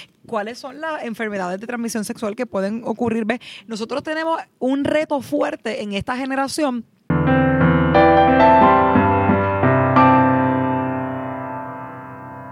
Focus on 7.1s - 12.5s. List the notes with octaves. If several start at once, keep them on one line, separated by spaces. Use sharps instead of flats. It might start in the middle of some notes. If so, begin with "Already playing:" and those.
Already playing: E2 D3
C4
E2
E3 D5 G5
D5 G5
C4
E5 A5
G3 G5 C6
G2
G3
C3
C4 A5 D6